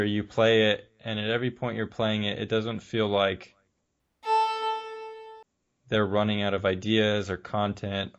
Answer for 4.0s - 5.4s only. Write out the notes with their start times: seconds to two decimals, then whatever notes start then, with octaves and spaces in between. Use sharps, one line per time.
4.24 A4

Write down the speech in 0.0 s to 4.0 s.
you play it, and at every point you're playing it, it doesn't feel like